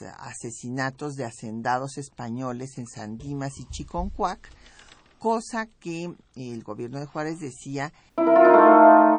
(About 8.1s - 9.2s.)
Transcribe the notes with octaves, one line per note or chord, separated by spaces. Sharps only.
E4
A#4
F4
D#4
A3